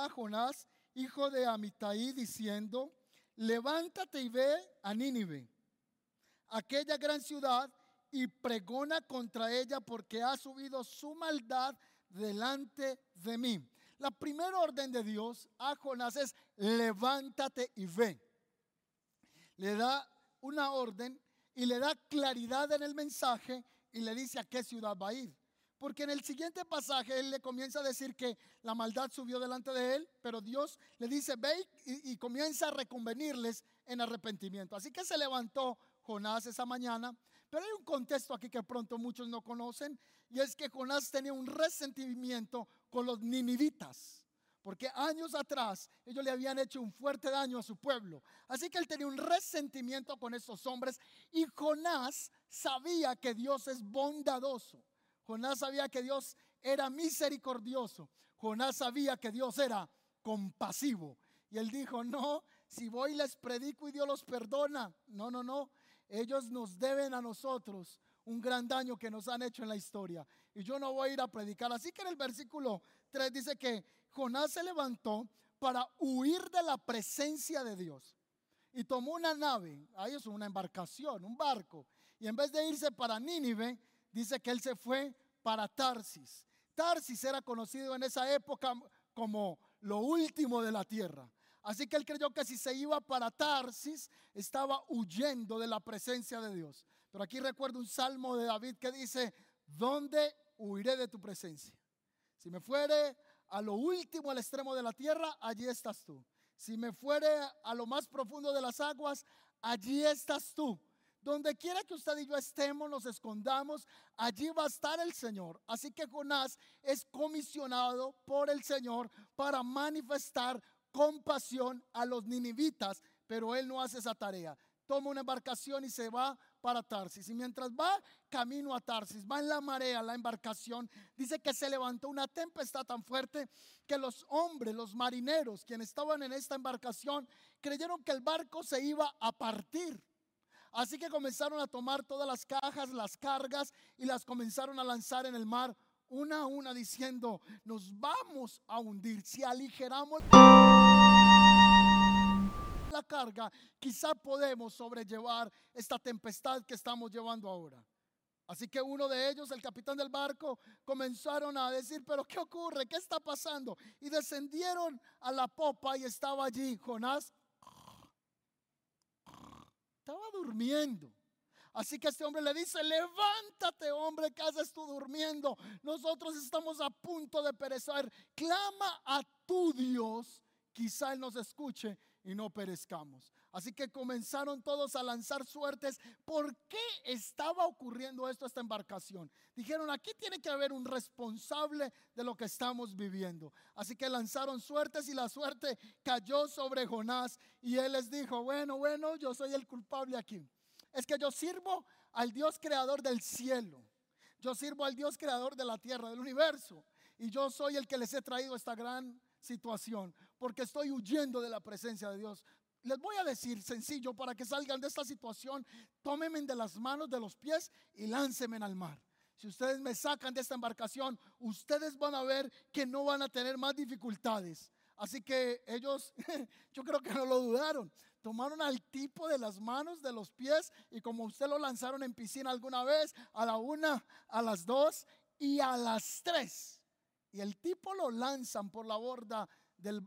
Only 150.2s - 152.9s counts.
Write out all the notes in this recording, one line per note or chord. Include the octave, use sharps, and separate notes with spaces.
G3 C4 B4 D5 A#5 D6